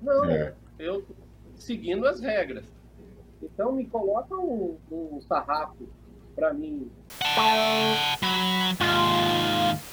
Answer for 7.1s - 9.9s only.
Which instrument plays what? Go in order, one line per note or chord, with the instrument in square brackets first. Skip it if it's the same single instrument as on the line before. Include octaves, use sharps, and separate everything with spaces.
[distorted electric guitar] F#5 A5
[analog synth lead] A3
[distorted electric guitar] F#3 [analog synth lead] B5
[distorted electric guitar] D#2 G#2 [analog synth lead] F4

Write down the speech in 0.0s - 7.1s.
Não, é. eu seguindo as regras. Então me coloca um, um sarrafo para mim